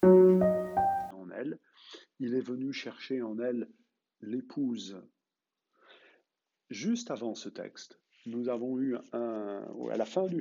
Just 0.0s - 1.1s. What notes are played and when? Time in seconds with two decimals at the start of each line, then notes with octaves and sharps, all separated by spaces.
0.03 F#3
0.41 D#5
0.77 G5